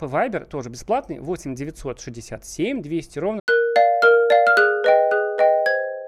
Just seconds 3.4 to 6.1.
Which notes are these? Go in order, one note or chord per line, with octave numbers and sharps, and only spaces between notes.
A#4 F#6
D5 F5
A#4 F6
D5 F5
F6
G#4 F#6
B4 D#5 G5
G#4 F#6
B4 D#5 G5
C5 G#6